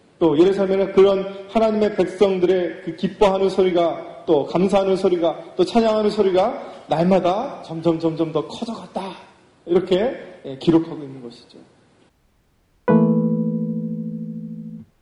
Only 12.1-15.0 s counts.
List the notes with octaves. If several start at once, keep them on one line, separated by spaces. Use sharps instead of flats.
E3 A3 A#3 B4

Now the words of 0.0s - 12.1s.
또 예루살렘에 그런 하나님의 백성들의 그 기뻐하는 소리가 또 감사하는 소리가 또 찬양하는 소리가 날마다 점점 점점 더 커져갔다 이렇게 예, 기록하고 있는 것이죠.